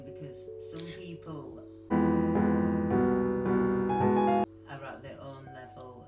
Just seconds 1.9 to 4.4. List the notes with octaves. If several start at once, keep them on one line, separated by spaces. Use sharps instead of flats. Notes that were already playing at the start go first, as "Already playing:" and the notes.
Already playing: F2 E3 G#3 B3 B5
F2 E3 G#3 B3
C2 B2 B3
C2 B2 B3
G#5
B2 G#3 B3 A5
G#5
F5